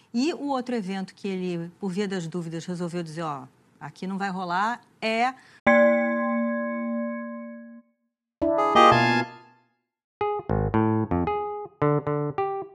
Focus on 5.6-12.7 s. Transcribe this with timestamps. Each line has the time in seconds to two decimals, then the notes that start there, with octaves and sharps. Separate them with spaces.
5.67 A#3 D5 C6 G#6 C#7
8.42 D4 E4
8.58 G#4
8.75 A#3 F4 G4 G#4 D#5
8.91 B2 F5 G#5 A5
10.21 G#4
10.49 G#1
10.74 A2
11.11 F2
11.27 G#4
11.82 D3
12.07 D3
12.38 G4